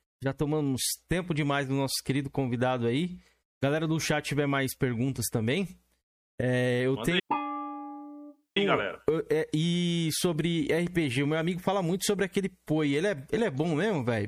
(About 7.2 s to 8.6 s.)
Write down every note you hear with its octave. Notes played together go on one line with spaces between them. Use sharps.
D4 G#5